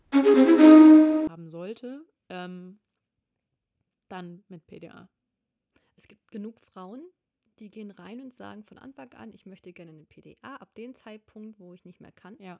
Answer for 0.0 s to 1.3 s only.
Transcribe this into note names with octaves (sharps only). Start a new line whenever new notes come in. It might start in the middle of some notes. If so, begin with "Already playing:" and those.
C#4
G#4
C4
E4
D#4